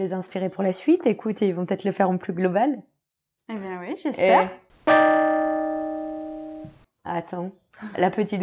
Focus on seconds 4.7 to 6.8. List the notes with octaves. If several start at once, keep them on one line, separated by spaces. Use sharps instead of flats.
D#4 D5 D#5 G5 A6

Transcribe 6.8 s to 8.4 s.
Attends, la petite